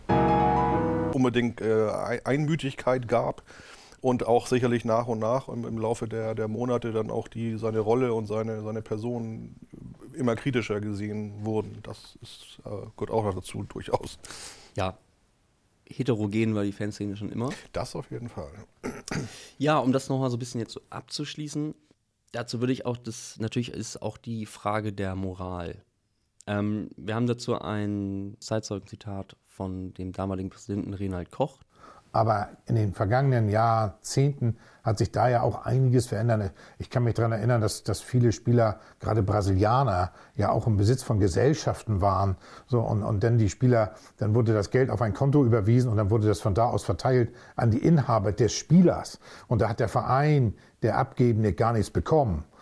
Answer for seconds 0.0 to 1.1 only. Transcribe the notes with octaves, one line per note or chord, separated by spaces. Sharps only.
C#2 B2 F#3 A#3 E4 G#5
G#5
F#5
B5
G#2 E3 B3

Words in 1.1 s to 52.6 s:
unbedingt äh, Einmütigkeit gab, und auch sicherlich nach und nach im, im Laufe der, der Monate dann auch die, seine Rolle und seine, seine Person immer kritischer gesehen wurden. Das ist, äh, gehört auch noch dazu durchaus. Ja, heterogen war die Fanszene schon immer. Das auf jeden Fall. Ja, um das nochmal so ein bisschen jetzt so abzuschließen, dazu würde ich auch, das natürlich ist auch die Frage der Moral. Ähm, wir haben dazu ein Zeitzeugenzitat von dem damaligen Präsidenten Renald Koch. Aber in den vergangenen Jahrzehnten hat sich da ja auch einiges verändert. Ich kann mich daran erinnern, dass, dass viele Spieler, gerade Brasilianer, ja auch im Besitz von Gesellschaften waren. So, und, und dann die Spieler, dann wurde das Geld auf ein Konto überwiesen und dann wurde das von da aus verteilt an die Inhaber des Spielers. Und da hat der Verein, der Abgebende, gar nichts bekommen.